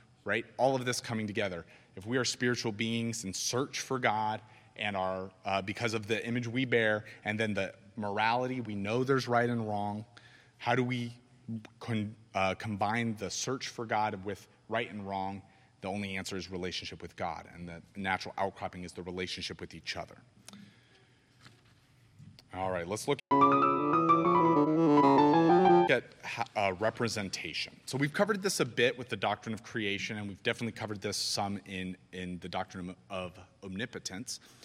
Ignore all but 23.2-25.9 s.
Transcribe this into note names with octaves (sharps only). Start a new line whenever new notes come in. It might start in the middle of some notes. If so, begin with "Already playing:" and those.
C#3 B5
D6
D#6
C#3 E6
D3
E3 D#6
D6
F3 C#6
B5
E3
B5
D3
D#3
E3
D3
B5
C#3
A#5
D3 A5
E3 G#5
F3 G5
F#3
F3 G5